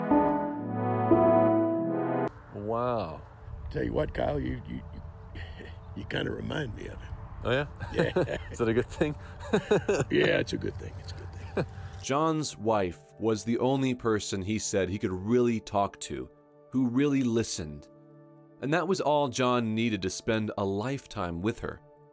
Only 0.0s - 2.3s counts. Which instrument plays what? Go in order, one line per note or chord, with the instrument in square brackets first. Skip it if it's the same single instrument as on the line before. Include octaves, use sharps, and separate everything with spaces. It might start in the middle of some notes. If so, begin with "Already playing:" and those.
Already playing: [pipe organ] E3 G#3 B3
[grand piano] D4
[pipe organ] A2 F#3 B3
[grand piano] E4
[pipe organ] C3 F3 G#3 B3